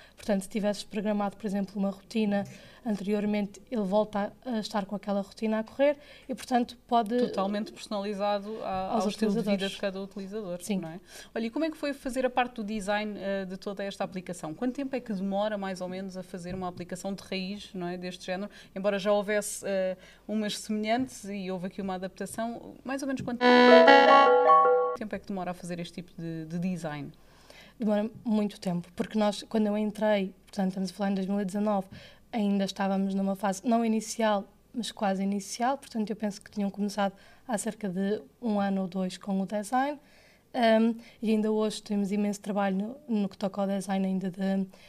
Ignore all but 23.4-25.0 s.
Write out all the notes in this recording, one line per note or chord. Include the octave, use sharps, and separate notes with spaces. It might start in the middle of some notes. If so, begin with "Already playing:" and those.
Already playing: B3
D#4
A#4 E5
C#4 B4
C#4 D#5 G5 C#6
B4
D#5 G5 C#6
B4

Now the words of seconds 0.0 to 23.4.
Portanto, se tivesses programado, por exemplo, uma rotina anteriormente, ele volta a estar com aquela rotina a correr e, portanto, pode... Totalmente personalizado a, ao estilo de vida de cada utilizador, Sim. não é? Olha, e como é que foi fazer a parte do design uh, de toda esta esta aplicação? Quanto tempo é que demora, mais ou menos, a fazer uma aplicação de raiz não é, deste género? Embora já houvesse uh, umas semelhantes e houve aqui uma adaptação, mais ou menos quanto